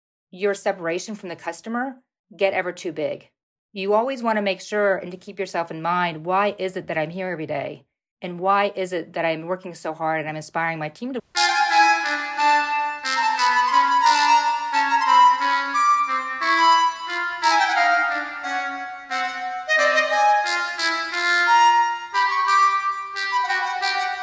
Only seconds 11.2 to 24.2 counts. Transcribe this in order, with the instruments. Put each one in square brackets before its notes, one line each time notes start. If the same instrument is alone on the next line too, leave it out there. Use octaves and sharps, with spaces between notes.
[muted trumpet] F4 [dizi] G#5
[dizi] G5
G#5
[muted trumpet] E4 [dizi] G#5
[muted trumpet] D4
[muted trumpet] D4 [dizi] A5
[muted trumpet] C4
[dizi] A#5
A5
[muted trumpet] B3 [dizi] B5
[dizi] B5
C6
[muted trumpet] C#4 [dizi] B5
[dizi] B5
[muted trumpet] D4 [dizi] A#5
[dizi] A5
A#5
[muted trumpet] C#4 [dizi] A5
[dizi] A#5
C6
[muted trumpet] C4 [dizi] B5
[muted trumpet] C#4
[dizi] D6
[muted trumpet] C4
[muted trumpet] E4 [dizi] C#6
[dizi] B5
[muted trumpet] F4
[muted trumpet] E4 [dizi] A#5
[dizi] G#5
G5
F#5
[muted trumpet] D#4 [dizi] F5
[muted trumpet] D4
[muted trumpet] C#4 [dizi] F#5
[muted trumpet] C4 [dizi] F#5
[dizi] D#5
[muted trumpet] C4 [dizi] D5
[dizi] D#5
G#5
[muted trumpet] F4
E4
F4
[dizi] A#5
[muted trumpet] G4 [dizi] B5
[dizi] C#6
[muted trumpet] G4 [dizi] D6
[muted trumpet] G4
[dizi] B5
F#5
[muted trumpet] F#4 [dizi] G5
[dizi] F#5
[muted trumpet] G4 [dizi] G5
[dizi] F#5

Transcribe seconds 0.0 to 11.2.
your separation from the customer get ever too big. You always want to make sure and to keep yourself in mind why is it that I'm here every day? And why is it that I'm working so hard and I'm inspiring my team to